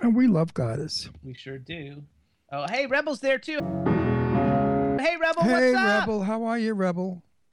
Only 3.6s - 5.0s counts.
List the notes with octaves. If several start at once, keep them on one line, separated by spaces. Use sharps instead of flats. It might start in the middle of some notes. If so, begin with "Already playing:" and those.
Already playing: F#2 C#3 E3
E2 B2 G#3
C#2 C#3 G#3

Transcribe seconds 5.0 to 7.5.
Hey, Rebel, hey, what's up? Rebel. How are you, Rebel?